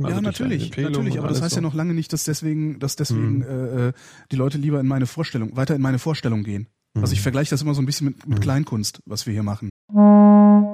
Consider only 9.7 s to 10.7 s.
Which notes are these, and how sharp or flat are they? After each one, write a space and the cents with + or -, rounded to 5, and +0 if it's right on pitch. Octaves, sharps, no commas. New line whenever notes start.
G#3 -10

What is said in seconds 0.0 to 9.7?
Ja, Also natürlich, natürlich, aber das heißt ja so? noch lange nicht, dass deswegen, dass deswegen äh, äh, die Leute lieber in meine Vorstellung, weiter in meine Vorstellung gehen. Also ich vergleiche das immer so ein bisschen mit, mit Kleinkunst, was wir hier machen.